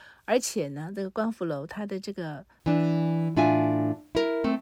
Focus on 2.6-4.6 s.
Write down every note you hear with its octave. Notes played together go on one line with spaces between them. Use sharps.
E3 D4
A2 D4 F4 E5 G#5
E4 A#4
A3 C4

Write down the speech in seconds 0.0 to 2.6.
而且呢，这个光复楼它的这个